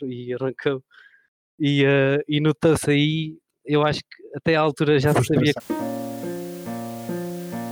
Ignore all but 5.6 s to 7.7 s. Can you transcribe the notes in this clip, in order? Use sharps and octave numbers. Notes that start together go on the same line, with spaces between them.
D#4
A#2 C#4
F3
A#2
F3
A#2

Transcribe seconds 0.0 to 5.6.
e arrancou. E, uh, e notou-se aí, eu acho que até à altura já se sabia que